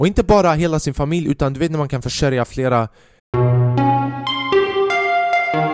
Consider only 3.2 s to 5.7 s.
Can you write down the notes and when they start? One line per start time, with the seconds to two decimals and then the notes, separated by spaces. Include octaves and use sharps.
3.34 B2
3.78 C#4
4.27 C6
4.52 G4
4.90 F5
5.33 F5
5.54 D#3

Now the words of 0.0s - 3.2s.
Och inte bara hela sin familj utan du vet när man kan försörja flera